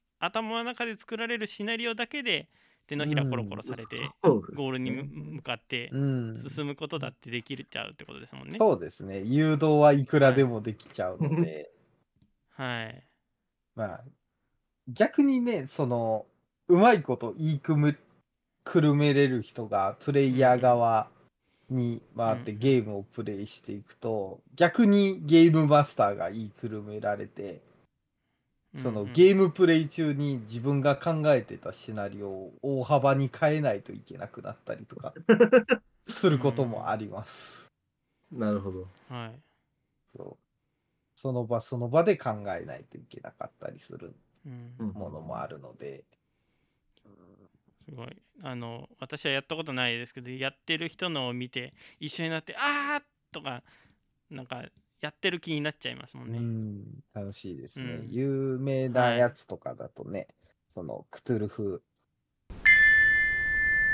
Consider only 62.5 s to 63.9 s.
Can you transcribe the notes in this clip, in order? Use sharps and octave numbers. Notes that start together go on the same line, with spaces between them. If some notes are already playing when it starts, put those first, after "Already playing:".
A6 C7